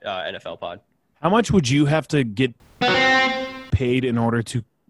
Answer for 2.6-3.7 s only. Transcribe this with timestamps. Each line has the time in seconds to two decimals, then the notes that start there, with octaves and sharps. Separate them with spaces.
2.82 B3
2.88 F#3
2.94 C4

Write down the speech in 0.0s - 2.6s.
uh, NFL pod. How much would you have to get